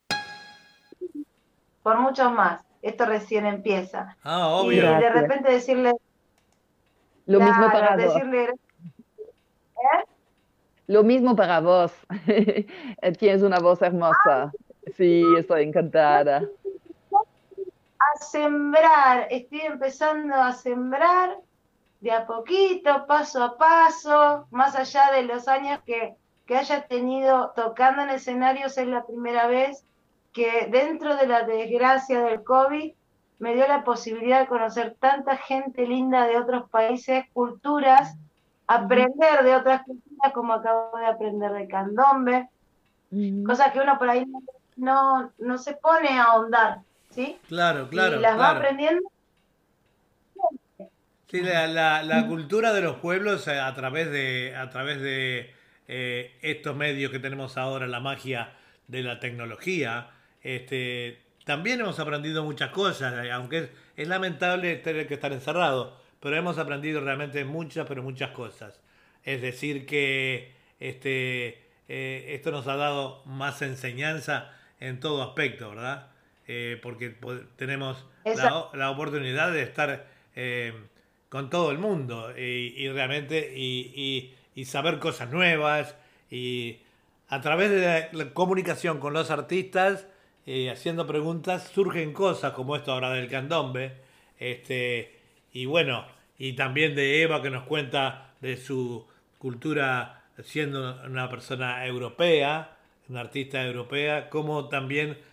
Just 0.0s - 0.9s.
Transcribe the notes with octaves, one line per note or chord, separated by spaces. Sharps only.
G#5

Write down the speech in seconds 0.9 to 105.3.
Por muchos más. Esto recién empieza. Ah, Y obvio. de Gracias. repente decirle, Lo mismo para decirle Lo mismo para vos. Tienes una voz hermosa. Sí, estoy encantada. a sembrar, estoy empezando a sembrar de a poquito, paso a paso, más allá de los años que, que haya tenido tocando en escenarios, es la primera vez que dentro de la desgracia del COVID me dio la posibilidad de conocer tanta gente linda de otros países, culturas, aprender de otras culturas como acabo de aprender de candombe, cosas que uno por ahí no, no, se pone a ahondar, ¿sí? Claro, claro. Y las va aprendiendo. Sí, la, la, cultura de los pueblos eh, a través de, a través de eh, estos medios que tenemos ahora, la magia de la tecnología, este, también hemos aprendido muchas cosas, eh, aunque es, lamentable tener que estar encerrado, pero hemos aprendido realmente muchas, pero muchas cosas. Es decir, que este, eh, esto nos ha dado más enseñanza en todo aspecto, ¿verdad? Eh, porque tenemos la, oportunidad de estar con todo el mundo y, realmente y, y, saber cosas nuevas y a través de la comunicación con los artistas eh, haciendo preguntas, surgen cosas como esto ahora del candombe. Este, y bueno, y también de Eva que nos cuenta de su cultura siendo una persona europea, una artista europea, cómo también